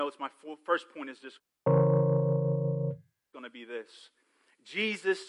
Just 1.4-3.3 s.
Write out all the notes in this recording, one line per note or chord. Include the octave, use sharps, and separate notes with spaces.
C#3 E3 A#4 C5 C#5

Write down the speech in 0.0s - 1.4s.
notes, my first point is just